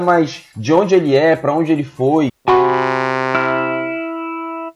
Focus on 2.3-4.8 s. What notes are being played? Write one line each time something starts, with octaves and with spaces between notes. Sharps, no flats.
C3 F#4 F#5 G#5 B5 C#6
E4 F6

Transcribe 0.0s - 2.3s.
mas de onde ele é, para onde ele foi,